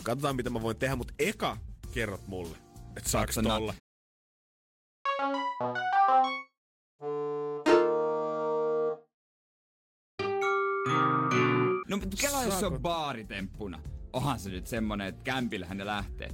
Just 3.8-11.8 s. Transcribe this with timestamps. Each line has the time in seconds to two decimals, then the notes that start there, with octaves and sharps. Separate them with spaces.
5.05 C#5
5.19 C#4
5.34 B5
5.60 B2
5.75 F#5
5.93 G4
6.08 C4
6.24 C#6
7.01 D3
7.66 D#3 A#3 D#4 F4 A4
10.19 G4
10.42 D6 F6 C#7
10.86 C3 D#3 D6 D#6
11.31 B2 D3 F#3 D7